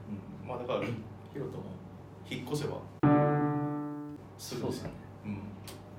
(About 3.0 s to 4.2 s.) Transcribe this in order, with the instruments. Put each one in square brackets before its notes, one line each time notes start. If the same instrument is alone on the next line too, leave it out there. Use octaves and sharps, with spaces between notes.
[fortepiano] D3